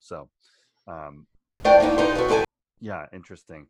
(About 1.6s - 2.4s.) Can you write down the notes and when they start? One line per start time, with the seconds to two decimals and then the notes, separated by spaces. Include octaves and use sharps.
1.64 A3 D4 F4 C5 D5 G5
1.80 A#3 B3 D#4 E4
1.98 D#4 F4 G4 B4 C5
2.15 C#3 A3 F#4
2.29 C#3 C4 A4 D#5 G#5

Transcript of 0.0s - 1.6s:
So, um,